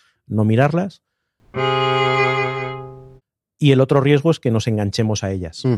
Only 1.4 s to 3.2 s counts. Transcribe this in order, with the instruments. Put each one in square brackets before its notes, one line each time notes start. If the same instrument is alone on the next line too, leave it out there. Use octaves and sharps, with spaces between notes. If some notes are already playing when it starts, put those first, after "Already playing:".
[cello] C3 G#4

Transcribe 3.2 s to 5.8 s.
y el otro riesgo es que nos enganchemos a ellas.